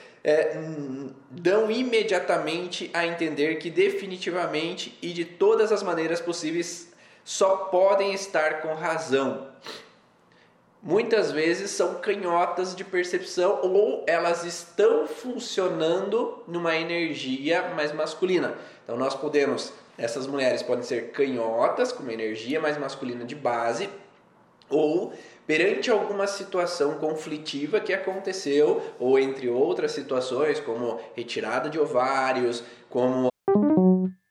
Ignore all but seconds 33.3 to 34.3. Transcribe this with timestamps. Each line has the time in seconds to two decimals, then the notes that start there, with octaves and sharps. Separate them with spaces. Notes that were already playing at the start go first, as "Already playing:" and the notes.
33.48 G4
33.55 G#3
33.63 D4
33.70 D#4
33.77 F#3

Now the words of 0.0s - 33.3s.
é, dão imediatamente a entender que definitivamente e de todas as maneiras possíveis só podem estar com razão. Muitas vezes são canhotas de percepção ou elas estão funcionando numa energia mais masculina. Então nós podemos, essas mulheres podem ser canhotas com uma energia mais masculina de base ou perante alguma situação conflitiva que aconteceu, ou entre outras situações, como retirada de ovários, como